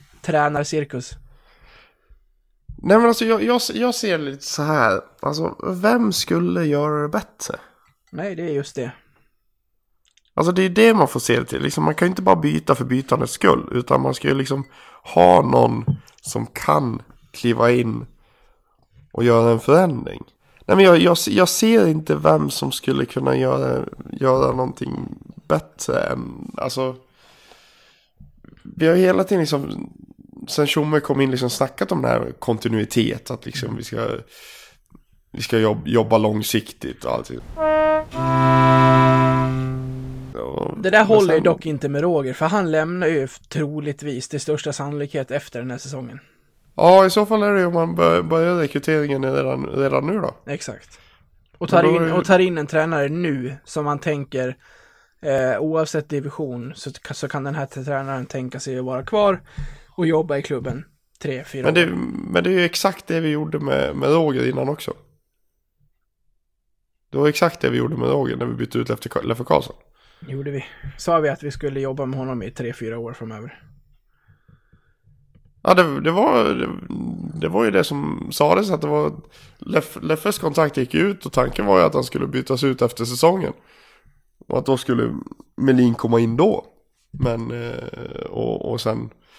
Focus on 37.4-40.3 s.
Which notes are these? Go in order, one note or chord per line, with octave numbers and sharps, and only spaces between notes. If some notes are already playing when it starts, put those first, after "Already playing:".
D#4
C3 E4